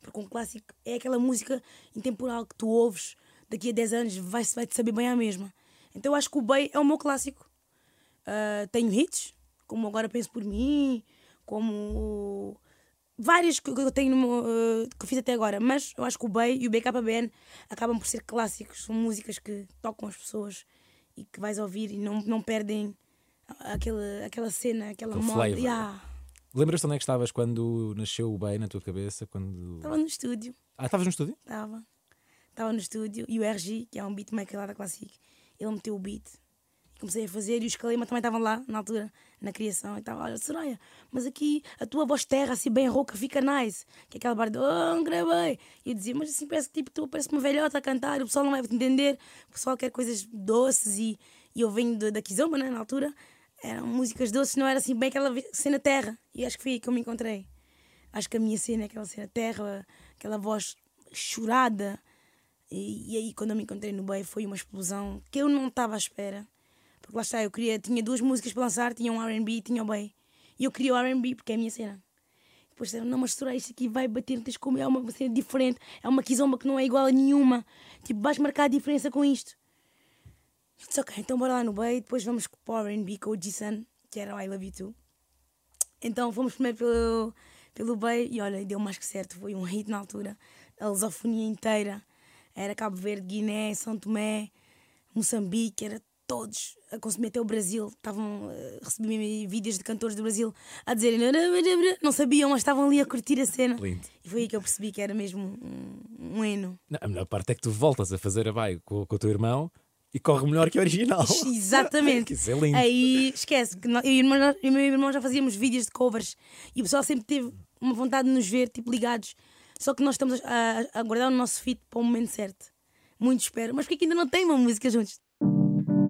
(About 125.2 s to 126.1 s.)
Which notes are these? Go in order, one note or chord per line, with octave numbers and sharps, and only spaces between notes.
C3 D#3 G3 A#3 D4
C3 D#3 G3 A#3 D4